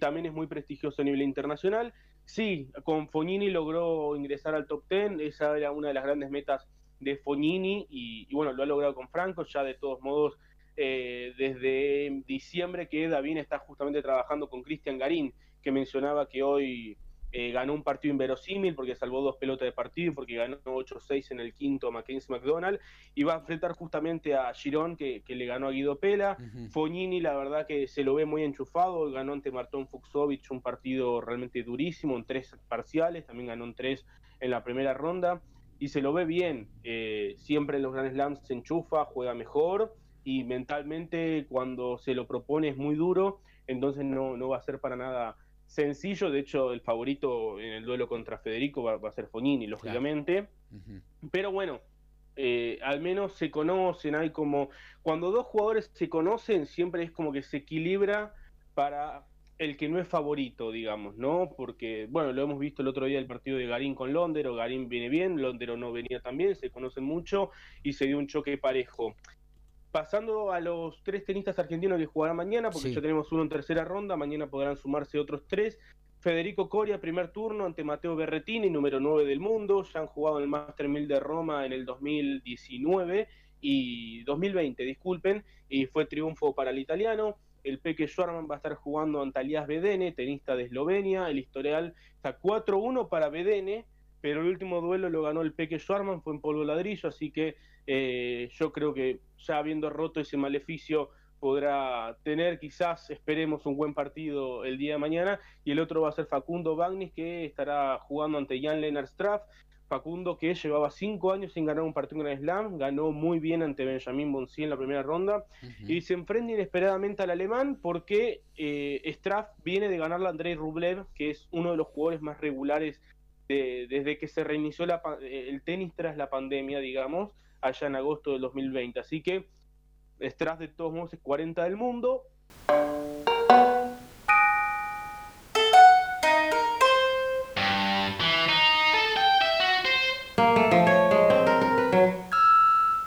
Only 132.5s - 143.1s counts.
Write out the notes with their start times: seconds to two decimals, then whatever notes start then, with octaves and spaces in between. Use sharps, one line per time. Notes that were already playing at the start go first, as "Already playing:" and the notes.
132.69 D3
133.27 A#4
133.50 B3
134.28 G#5 D#6 F#6 A#6 D7 D#7
135.55 A4
135.73 F#5
136.23 D#4
136.51 A#4
136.81 C5
137.57 G2
138.20 E3
138.49 D#4
138.94 A4
139.17 G5
139.42 E5
139.60 F#4
139.85 C5
140.38 A#3
140.56 A3
140.71 F3
140.87 C#5
141.11 G#3
141.30 C4
141.46 A#4
141.61 A#4
141.78 B4
141.92 F#3
142.32 E6 F6 G#6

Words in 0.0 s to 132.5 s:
también es muy prestigioso a nivel internacional. Sí, con Fonini logró ingresar al top 10, esa era una de las grandes metas de Fognini y, bueno, lo ha logrado con Franco, ya de todos modos eh, desde diciembre que David está justamente trabajando con Cristian Garín, que mencionaba que hoy eh, ganó un partido inverosímil porque salvó dos pelotas de partido, porque ganó 8-6 en el quinto Mackenzie McDonald, y va a enfrentar justamente a Girón, que, le ganó a Guido Pela. Fognini, la verdad que se lo ve muy enchufado, ganó ante Martón Fuxovic un partido realmente durísimo, en tres parciales, también ganó en tres en la primera ronda, y se lo ve bien, eh, siempre en los Grand Slams se enchufa, juega mejor, y mentalmente cuando se lo propone es muy duro, entonces no, no va a ser para nada sencillo. De hecho, el favorito en el duelo contra Federico va, a ser Fognini, lógicamente. Pero bueno, eh, al menos se conocen, hay como... Cuando dos jugadores se conocen, siempre es como que se equilibra para el que no es favorito, digamos, ¿no? Porque, bueno, lo hemos visto el otro día el partido de Garín con Londero, Garín viene bien, Londero no venía tan bien, se conocen mucho y se dio un choque parejo. Pasando a los tres tenistas argentinos que jugarán mañana, porque ya tenemos uno en tercera ronda, mañana podrán sumarse otros tres. Federico Coria, primer turno ante Mateo Berretini, número 9 del mundo. Ya han jugado en el Master 1000 de Roma en el 2019 y 2020, disculpen, y fue triunfo para el italiano. El Peque Schwarman va a estar jugando ante Alias Bedene, tenista de Eslovenia. El historial está 4-1 para Bedene pero el último duelo lo ganó el Peque Schwarman, fue en polvo ladrillo, así que eh, yo creo que ya habiendo roto ese maleficio podrá tener quizás, esperemos, un buen partido el día de mañana, y el otro va a ser Facundo Bagnis, que estará jugando ante Jan Lennart Straff, Facundo que llevaba cinco años sin ganar un partido en el Slam, ganó muy bien ante Benjamín Bonsi en la primera ronda y se enfrenta inesperadamente al alemán porque eh, Straff viene de ganarle a Andrei Rublev, que es uno de los jugadores más regulares desde que se reinició el tenis tras la pandemia, digamos, allá en agosto del 2020. Así que Strass de todos modos es 40 del mundo,